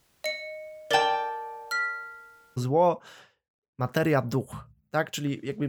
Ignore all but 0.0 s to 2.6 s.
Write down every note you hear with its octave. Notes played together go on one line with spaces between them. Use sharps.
D#5 C#7
A#4 D5 G5 A5
F6 B6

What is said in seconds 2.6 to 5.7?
zło, materia, duch tak? Czyli jakby